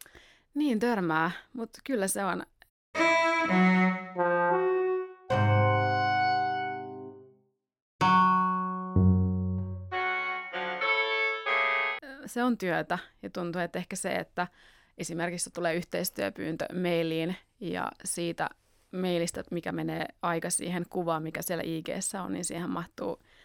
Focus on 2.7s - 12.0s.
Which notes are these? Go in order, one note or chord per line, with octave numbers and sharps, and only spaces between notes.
E4
F#3
F3
F#4
G#2 C3 C5 F#5
F#3
F#2
F2 F#3 C#4 F#4
D3 F3 F#3
E4 A4 C#5
A3 A#3 E4 G4 G#4 C#5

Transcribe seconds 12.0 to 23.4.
se on työtä ja tuntuu, että ehkä se, että esimerkiksi tulee yhteistyöpyyntö mailiin ja siitä mailista, mikä menee aika siihen kuvaan, mikä siellä ig on, niin siihen mahtuu